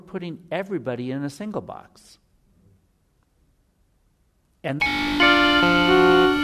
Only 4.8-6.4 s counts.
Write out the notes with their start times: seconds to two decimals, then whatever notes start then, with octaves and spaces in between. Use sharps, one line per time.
4.82 D4 G#5 C#7
5.20 F4 D5 F6 C#7 F#7
5.62 F3
5.87 F#4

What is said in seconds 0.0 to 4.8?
putting everybody in a single box. And